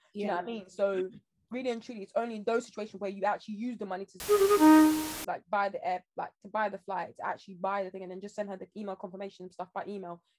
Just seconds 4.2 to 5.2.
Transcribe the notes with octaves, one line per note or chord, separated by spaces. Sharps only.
G#4
G4
G#4
D#4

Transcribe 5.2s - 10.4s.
like buy the air, like to buy the flight, to actually buy the thing, and then just send her the email confirmation and stuff by email.